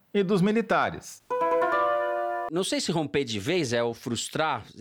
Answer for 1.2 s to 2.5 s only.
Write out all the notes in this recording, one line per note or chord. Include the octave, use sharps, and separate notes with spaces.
B4
E4
B4
F4
D5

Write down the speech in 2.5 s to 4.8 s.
Não sei se romper de vez é o frustrar.